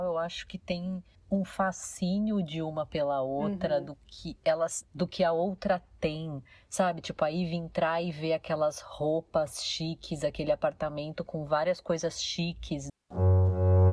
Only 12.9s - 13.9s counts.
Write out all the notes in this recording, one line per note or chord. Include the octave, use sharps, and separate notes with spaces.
F#2
F#2